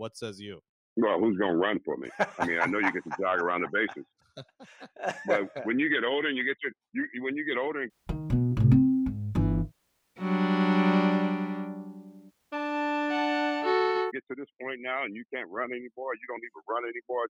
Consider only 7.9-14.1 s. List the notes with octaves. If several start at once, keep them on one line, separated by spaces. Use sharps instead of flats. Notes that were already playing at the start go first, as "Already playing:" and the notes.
D#3
B2 B3
A2 C3
C4
G#2
G1 E3
F#3 G3 D4
D4 A5
F#5
F#4 A4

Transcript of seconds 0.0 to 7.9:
What says you? Well, who's going to run for me? I mean, I know you get to jog around the bases, but when you get older and you get to you, when you get older and